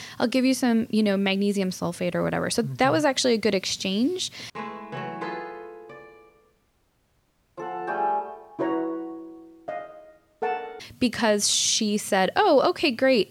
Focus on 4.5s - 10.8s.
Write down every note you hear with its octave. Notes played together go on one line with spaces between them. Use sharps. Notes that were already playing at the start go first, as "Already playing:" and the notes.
G#3 A3 E4 B4
E3 F#3 A3
F4 G#4 A4 B4
D5
F3 A4 F#5
G3 A3 G#4 G5
E4 F#4 B4 C#5 A#5
D#5 F5
A4 A#4 F#5 A5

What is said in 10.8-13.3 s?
because she said oh okay great.